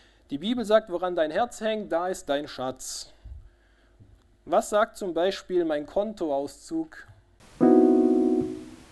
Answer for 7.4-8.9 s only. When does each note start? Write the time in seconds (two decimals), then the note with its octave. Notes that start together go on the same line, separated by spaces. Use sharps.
7.61 B3 C4 D#4 E4 F#4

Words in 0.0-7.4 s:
Die Bibel sagt, woran dein Herz hängt, da ist dein Schatz. Was sagt zum Beispiel mein Kontoauszug